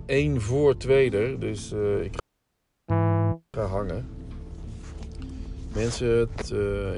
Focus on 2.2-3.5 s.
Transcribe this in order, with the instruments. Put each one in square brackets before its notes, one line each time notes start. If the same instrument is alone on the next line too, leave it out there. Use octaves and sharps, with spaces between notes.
[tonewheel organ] G#2 [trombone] E3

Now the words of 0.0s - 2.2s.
één voor tweede, dus uh, ik